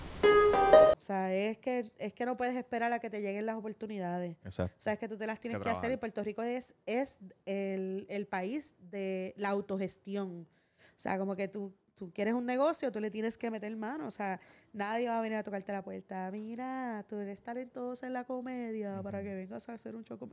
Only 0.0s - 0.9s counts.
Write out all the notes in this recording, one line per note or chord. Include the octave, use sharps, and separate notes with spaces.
G#4
G4
D#5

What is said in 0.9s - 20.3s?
O sea, es que, es que no puedes esperar a que te lleguen las oportunidades. Exacto. O sea, es que tú te las tienes Que que hacer y. Puerto Rico es, es el, el país de la autogestión. O sea, como que tú, tú quieres un negocio, tú le tienes que meter mano. O sea, nadie va a venir a tocarte la puerta. Mira, tú eres talentosa en la comedia para que vengas a hacer un show con